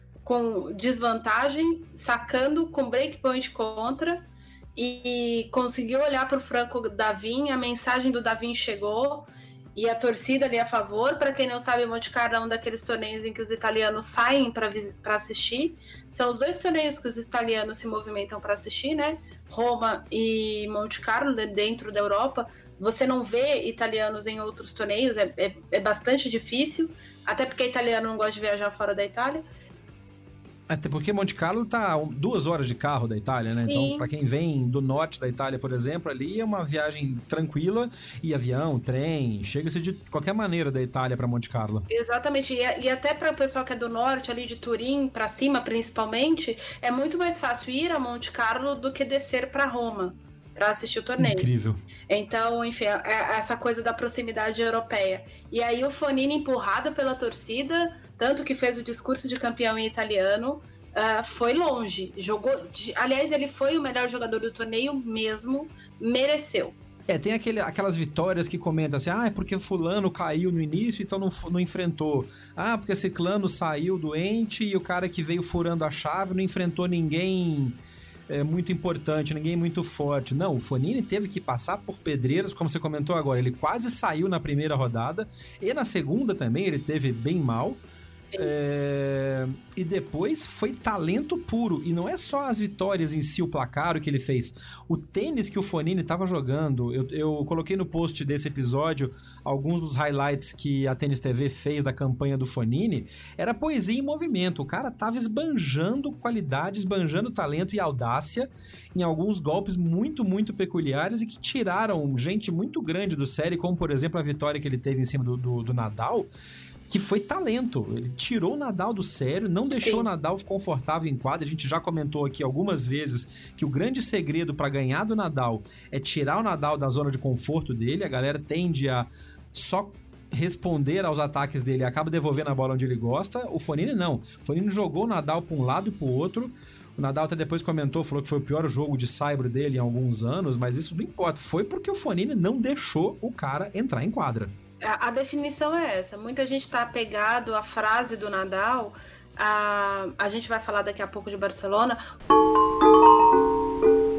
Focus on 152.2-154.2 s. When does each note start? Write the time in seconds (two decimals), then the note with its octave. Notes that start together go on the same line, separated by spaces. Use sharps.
152.30 D#4 F#4 A4 C#6
152.55 C6
152.81 D#4 F#4 A4 D#6
152.94 C#6
153.02 A#5
153.06 C6
153.19 A#5
153.32 C#4 F#4 A4
153.83 C#4 F#4 A4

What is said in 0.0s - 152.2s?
com desvantagem, sacando com breakpoint contra e conseguiu olhar para o Franco Davin. A mensagem do Davin chegou e a torcida ali a favor. Para quem não sabe, Monte Carlo é um daqueles torneios em que os italianos saem para assistir. São os dois torneios que os italianos se movimentam para assistir, né? Roma e Monte Carlo, dentro da Europa. Você não vê italianos em outros torneios, é, é, é bastante difícil, até porque italiano não gosta de viajar fora da Itália. Até porque Monte Carlo tá duas horas de carro da Itália, né? Então, Sim. Então, para quem vem do norte da Itália, por exemplo, ali é uma viagem tranquila e avião, trem, chega-se de qualquer maneira da Itália para Monte Carlo. Exatamente. E, até para o pessoal que é do norte, ali de Turim para cima, principalmente, é muito mais fácil ir a Monte Carlo do que descer para Roma para assistir o torneio. Incrível. Então, enfim, é, é essa coisa da proximidade europeia. E aí o Fonini empurrado pela torcida, tanto que fez o discurso de campeão em italiano, uh, foi longe. Jogou, de, aliás, ele foi o melhor jogador do torneio mesmo, mereceu. É, tem aquele, aquelas vitórias que comentam assim, ah, é porque fulano caiu no início, então não, não enfrentou. Ah, porque ciclano saiu doente e o cara que veio furando a chave não enfrentou ninguém é, muito importante, ninguém muito forte. Não, o Fonini teve que passar por pedreiras, como você comentou agora. Ele quase saiu na primeira rodada e na segunda também ele teve bem mal. É, e depois foi talento puro. E não é só as vitórias em si, o placar, o que ele fez. O tênis que o Fonini estava jogando, eu, eu coloquei no post desse episódio alguns dos highlights que a Tênis TV fez da campanha do Fonini. Era poesia em movimento. O cara tava esbanjando qualidade, esbanjando talento e audácia em alguns golpes muito, muito peculiares e que tiraram gente muito grande do série, como por exemplo a vitória que ele teve em cima do, do, do Nadal que foi talento. Ele tirou o Nadal do sério, não Sim. deixou o Nadal confortável em quadra. A gente já comentou aqui algumas vezes que o grande segredo para ganhar do Nadal é tirar o Nadal da zona de conforto dele. A galera tende a só responder aos ataques dele e acaba devolvendo a bola onde ele gosta. O Fonini não. O Fonini jogou o Nadal para um lado e para o outro. O Nadal até depois comentou, falou que foi o pior jogo de cyber dele em alguns anos, mas isso não importa. Foi porque o Fonini não deixou o cara entrar em quadra. A, a definição é essa. Muita gente está apegado à frase do Nadal. A, a gente vai falar daqui a pouco de Barcelona.